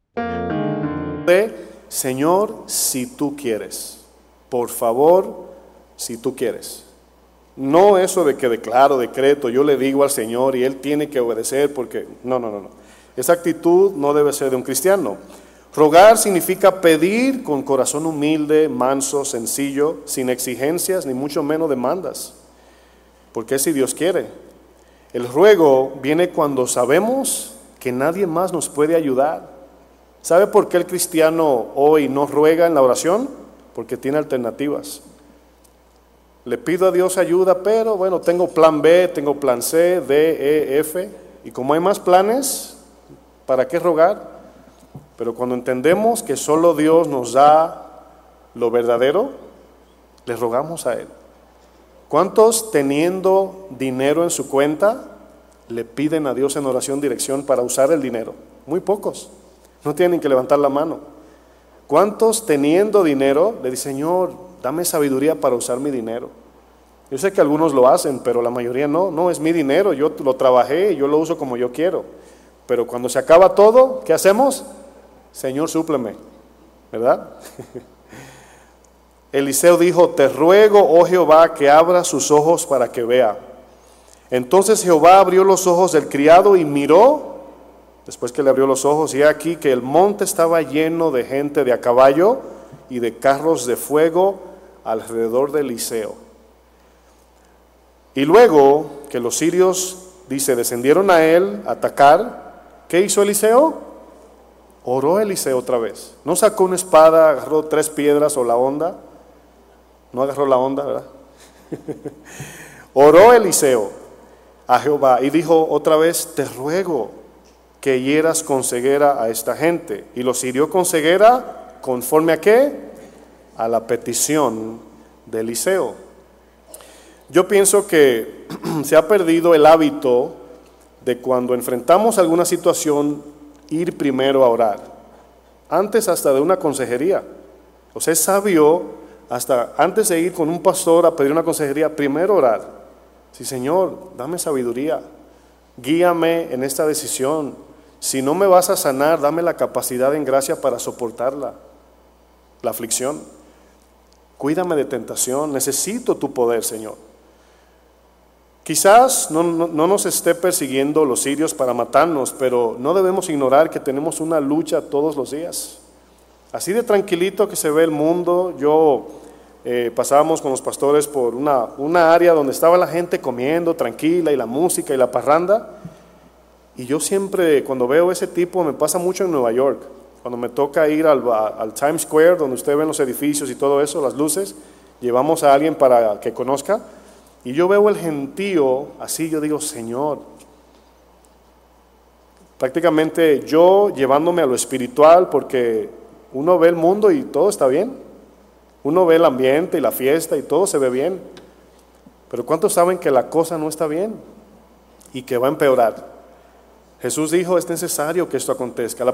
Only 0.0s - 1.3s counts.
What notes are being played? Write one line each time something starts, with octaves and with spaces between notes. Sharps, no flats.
F2 A#3
D3 D#3 G#3
F2 D3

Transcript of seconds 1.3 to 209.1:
de, Señor, si tú quieres. Por favor, si tú quieres. No eso de que declaro, decreto, yo le digo al Señor y Él tiene que obedecer porque... No, no, no, no. Esa actitud no debe ser de un cristiano. Rogar significa pedir con corazón humilde, manso, sencillo, sin exigencias ni mucho menos demandas. Porque si Dios quiere. El ruego viene cuando sabemos que nadie más nos puede ayudar. ¿Sabe por qué el cristiano hoy no ruega en la oración? Porque tiene alternativas. Le pido a Dios ayuda, pero bueno, tengo plan B, tengo plan C, D, E, F. Y como hay más planes, ¿para qué rogar? Pero cuando entendemos que solo Dios nos da lo verdadero, le rogamos a Él. ¿Cuántos teniendo dinero en su cuenta le piden a Dios en oración dirección para usar el dinero? Muy pocos. No tienen que levantar la mano. ¿Cuántos teniendo dinero le dicen, Señor, dame sabiduría para usar mi dinero? Yo sé que algunos lo hacen, pero la mayoría no. No, es mi dinero, yo lo trabajé yo lo uso como yo quiero. Pero cuando se acaba todo, ¿qué hacemos? Señor, súpleme, ¿verdad? Eliseo dijo, te ruego, oh Jehová, que abra sus ojos para que vea. Entonces Jehová abrió los ojos del criado y miró, después que le abrió los ojos, y aquí que el monte estaba lleno de gente de a caballo y de carros de fuego alrededor de Eliseo. Y luego que los sirios, dice, descendieron a él a atacar, ¿qué hizo Eliseo? Oró Eliseo otra vez. No sacó una espada, agarró tres piedras o la onda. No agarró la onda, ¿verdad? Oró Eliseo a Jehová y dijo otra vez, te ruego que hieras con ceguera a esta gente. Y los hirió con ceguera conforme a qué? A la petición de Eliseo. Yo pienso que se ha perdido el hábito de cuando enfrentamos alguna situación ir primero a orar. Antes hasta de una consejería. O sea, es sabio hasta antes de ir con un pastor a pedir una consejería, primero orar. Sí, Señor, dame sabiduría. Guíame en esta decisión. Si no me vas a sanar, dame la capacidad en gracia para soportarla, la aflicción. Cuídame de tentación. Necesito tu poder, Señor. Quizás no, nos esté persiguiendo los sirios para matarnos, pero no debemos ignorar que tenemos una lucha todos los días. Así de tranquilito que se ve el mundo, yo eh, pasábamos con los pastores por una, una área donde estaba la gente comiendo tranquila y la música y la parranda. Y yo siempre, cuando veo ese tipo, me pasa mucho en Nueva York. Cuando me toca ir al, Times Square, donde usted ve los edificios y todo eso, las luces, llevamos a alguien para que conozca y yo veo el gentío así, yo digo, Señor, prácticamente yo llevándome a lo espiritual porque uno ve el mundo y todo está bien. Uno ve el ambiente y la fiesta y todo se ve bien. Pero ¿cuántos saben que la cosa no está bien y que va a empeorar? Jesús dijo, es necesario que esto acontezca. La